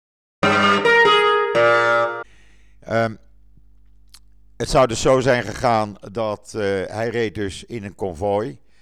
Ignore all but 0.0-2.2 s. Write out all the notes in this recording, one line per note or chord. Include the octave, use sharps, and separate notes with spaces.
G2
A#4
G#4
A#2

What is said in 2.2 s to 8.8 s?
Um, het zou dus zo zijn gegaan dat uh, hij reed dus in een konvooi